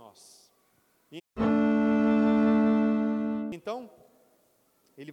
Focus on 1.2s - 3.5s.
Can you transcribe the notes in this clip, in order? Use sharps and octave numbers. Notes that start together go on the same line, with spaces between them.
A3 D4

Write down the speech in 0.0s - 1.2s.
nós. E